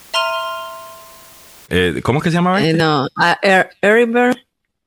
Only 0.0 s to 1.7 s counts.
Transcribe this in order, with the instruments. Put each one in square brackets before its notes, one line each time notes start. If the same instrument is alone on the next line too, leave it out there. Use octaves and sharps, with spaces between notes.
[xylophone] E5 A#5 C6 F6 D#7 F7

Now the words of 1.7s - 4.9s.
Eh, ¿Cómo es que se llamaba? eh, este? no, Er- Eriber.